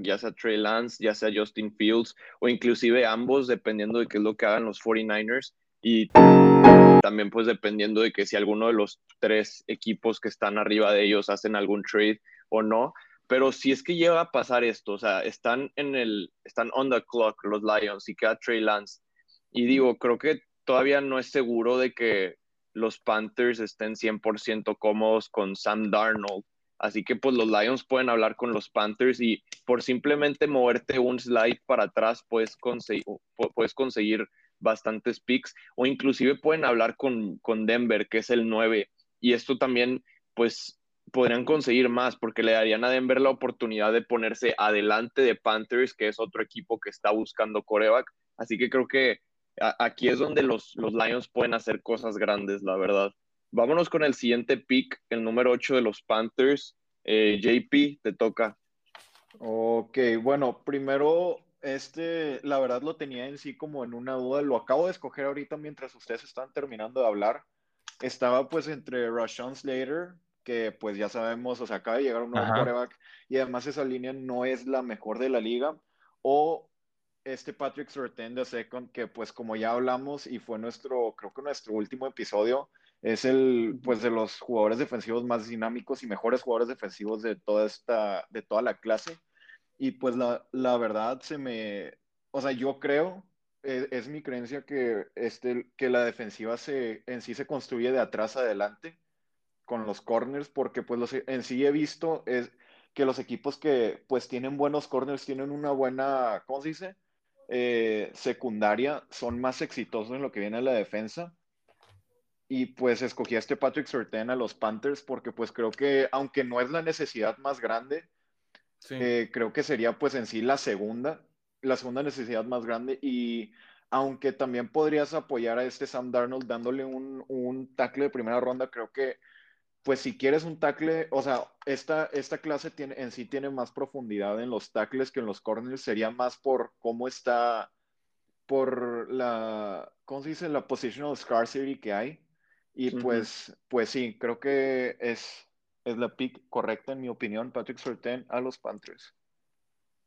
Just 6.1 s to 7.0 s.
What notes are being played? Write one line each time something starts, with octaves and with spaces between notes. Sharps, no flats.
C#3 F#3 A#3 D#4 A5
C#3 F#3 A#3 D#4 G#5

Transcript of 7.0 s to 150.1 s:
también pues dependiendo de que si alguno de los tres equipos que están arriba de ellos hacen algún trade o no. Pero si es que llega a pasar esto, o sea, están en el, están on the clock los Lions y queda Trey Lance. Y digo, creo que todavía no es seguro de que los Panthers estén 100% cómodos con Sam Darnold. Así que pues los Lions pueden hablar con los Panthers y por simplemente moverte un slide para atrás puedes conseguir, puedes conseguir bastantes picks o inclusive pueden hablar con, con Denver, que es el 9, y esto también, pues, podrían conseguir más porque le darían a Denver la oportunidad de ponerse adelante de Panthers, que es otro equipo que está buscando coreback. Así que creo que aquí es donde los, los Lions pueden hacer cosas grandes, la verdad. Vámonos con el siguiente pick, el número 8 de los Panthers. Eh, JP, te toca. Ok, bueno, primero este, la verdad lo tenía en sí como en una duda. Lo acabo de escoger ahorita mientras ustedes están terminando de hablar. Estaba pues entre Rashawn Slater, que pues ya sabemos, o sea, acaba de llegar un nuevo quarterback y además esa línea no es la mejor de la liga. O este Patrick Surtain de Second, que pues como ya hablamos y fue nuestro, creo que nuestro último episodio, es el pues de los jugadores defensivos más dinámicos y mejores jugadores defensivos de toda esta, de toda la clase. Y pues la, la verdad se me, o sea, yo creo, e, es, mi creencia que, este, que la defensiva se, en sí se construye de atrás adelante con los corners, porque pues los, en sí he visto es que los equipos que pues tienen buenos corners, tienen una buena, ¿cómo se dice? Eh, secundaria, son más exitosos en lo que viene a la defensa. Y pues escogí a este Patrick Surtain a los Panthers porque pues creo que aunque no es la necesidad más grande, eh, creo que sería pues en sí la segunda, la segunda necesidad más grande y aunque también podrías apoyar a este Sam Darnold dándole un, un tackle de primera ronda, creo que pues si quieres un tackle, o sea, esta, esta clase tiene, en sí tiene más profundidad en los tackles que en los corners, sería más por cómo está, por la, ¿cómo se dice? La positional scarcity que hay. Y pues, pues sí, creo que es, es la pick correcta, en mi opinión, Patrick Surtain a los Panthers.